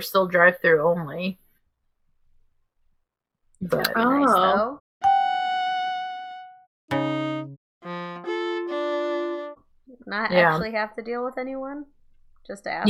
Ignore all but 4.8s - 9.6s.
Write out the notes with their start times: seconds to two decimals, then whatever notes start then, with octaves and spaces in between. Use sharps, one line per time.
5.04 F#5 G5
6.91 C#3 D#4
7.84 F3
8.26 F4 A4
8.69 D4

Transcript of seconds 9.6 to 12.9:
Nice. Not Yeah. actually have to deal with anyone. Just assholes